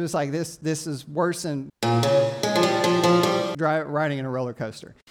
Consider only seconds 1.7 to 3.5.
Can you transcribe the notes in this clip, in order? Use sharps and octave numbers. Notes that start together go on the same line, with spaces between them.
A#2
C#3
G#3
F3
G3
F3
F3
G3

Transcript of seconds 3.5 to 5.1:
dry, riding in a roller coaster.